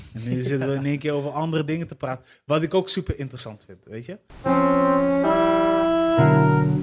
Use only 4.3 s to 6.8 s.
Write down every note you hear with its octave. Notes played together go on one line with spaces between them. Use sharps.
F3 C4 C#4
G3 E4
B2 D3 F#3 A#4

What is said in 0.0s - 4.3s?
En nu zitten we in één keer over andere dingen te praten. Wat ik ook super interessant vind, weet je.